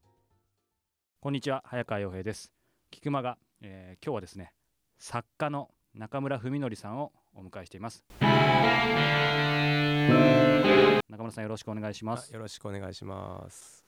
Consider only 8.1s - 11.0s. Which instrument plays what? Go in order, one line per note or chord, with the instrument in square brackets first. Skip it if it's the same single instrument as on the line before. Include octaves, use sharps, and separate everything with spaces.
[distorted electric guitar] D2 [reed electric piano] C3 G#3 G#5 [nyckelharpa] E4 B5
[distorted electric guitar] A#3 [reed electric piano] A4 [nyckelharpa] F5
[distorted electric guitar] D3
[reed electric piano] B2 D#4 E6 [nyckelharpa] C5 E5
[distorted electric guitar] D2 G#3 [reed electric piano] G4 [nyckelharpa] G#4 C5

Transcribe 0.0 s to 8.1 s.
こんにちは早川洋平です。菊間が、えー、今日はですね作家の中村文則さんをお迎えしています。